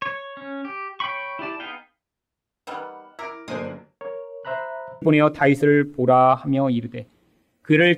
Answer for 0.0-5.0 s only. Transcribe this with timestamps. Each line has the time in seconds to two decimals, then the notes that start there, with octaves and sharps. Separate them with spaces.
0.02 C#5
0.37 C#4
0.65 G4
1.00 C#5 G5 B5 C#6
1.39 E4 G4 D5 A5
1.60 B3 D#4 G#4 F5 G5
2.67 D#3 G3 B3 F#5 E6 F6
3.19 E4 A#4 D6 A#6 D7
3.48 G1 F#2 D3 G#3 A#3 D4 C5 D#6
4.01 A#4 C#5
4.45 C5 E5 A#5 B5 F#6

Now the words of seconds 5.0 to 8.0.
보내어 다윗을 보라 하며 이르되 그를